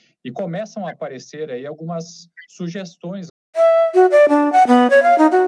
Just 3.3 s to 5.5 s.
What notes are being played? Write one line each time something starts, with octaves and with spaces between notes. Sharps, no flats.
E5
F#4
D5
D4
F#5
B3
C#5
F5
D#4
F#4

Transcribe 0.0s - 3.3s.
e começam a aparecer aí algumas sugestões,